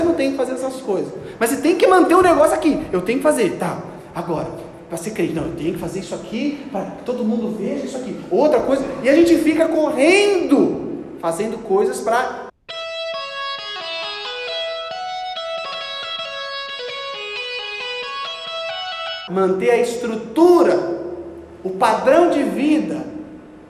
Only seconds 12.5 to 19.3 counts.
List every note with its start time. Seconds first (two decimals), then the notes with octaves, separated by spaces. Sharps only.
12.70 E5
13.14 C#5
13.59 G#4
13.76 F#4
13.81 E4
14.03 G#4
14.25 B4
14.47 E5
14.91 F#5
15.37 E5
15.58 E5
15.66 C#5
15.73 E5
15.81 C#5
16.03 E5
16.19 E5
16.25 C#5
16.70 C#5
16.79 B4
16.89 C#5
17.14 G#4
17.36 B4
17.59 G#4
17.80 B4
18.03 C#5
18.25 E5
18.47 E5
18.69 F#5
18.92 E5
19.06 F#5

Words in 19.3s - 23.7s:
manter a estrutura, o padrão de vida.